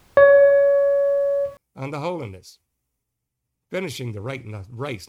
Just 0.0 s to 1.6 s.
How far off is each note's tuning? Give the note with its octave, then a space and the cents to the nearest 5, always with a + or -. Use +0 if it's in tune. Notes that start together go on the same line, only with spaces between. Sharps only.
C#5 +25